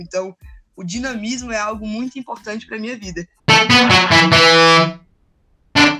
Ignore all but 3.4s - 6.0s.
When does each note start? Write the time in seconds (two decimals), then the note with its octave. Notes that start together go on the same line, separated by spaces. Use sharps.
3.49 A3
3.70 B3
3.90 F#3
4.11 E3
4.32 E3
5.76 D3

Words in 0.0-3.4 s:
Então, o dinamismo é algo muito importante para minha vida.